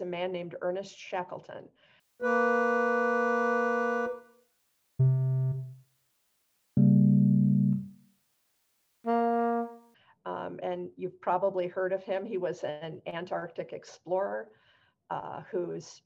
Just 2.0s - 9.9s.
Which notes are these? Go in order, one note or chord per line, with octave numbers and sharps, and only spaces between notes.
A#3 B4
C3
C#3 G3 A#3
A#3